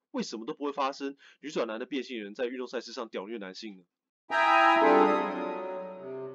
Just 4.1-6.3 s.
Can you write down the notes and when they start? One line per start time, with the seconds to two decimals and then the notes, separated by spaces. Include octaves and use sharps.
4.31 E4 E5 G5 G#5 A#5 D#6
4.82 G3 C4 D4 F4 G#4 A4
5.04 G3 D#6
5.24 F#3
5.98 C3